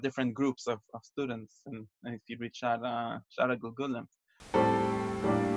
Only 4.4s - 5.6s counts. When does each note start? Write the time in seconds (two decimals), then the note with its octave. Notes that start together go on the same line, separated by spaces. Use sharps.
4.54 A2 G3 C4 A4
5.23 A2 G3 A#3 D4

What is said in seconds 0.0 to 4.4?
different groups of, of students, and, and if you read Shara Shara Gulgulim,